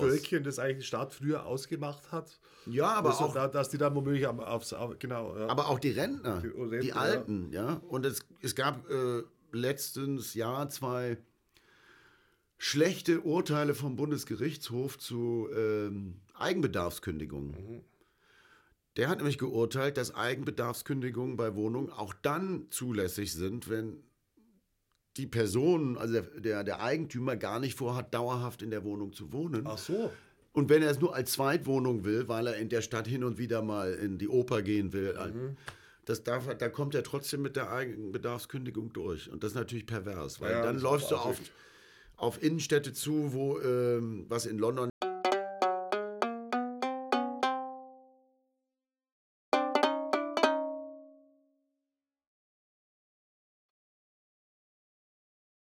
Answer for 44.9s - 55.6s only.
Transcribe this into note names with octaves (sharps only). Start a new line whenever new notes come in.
F#3
F#3
G3
F#3
G#3
A#3
B3
C4
B3 C#4
C4
C4 D4
D4
C#4 D#4
D4 E4
E4
C#4 D#4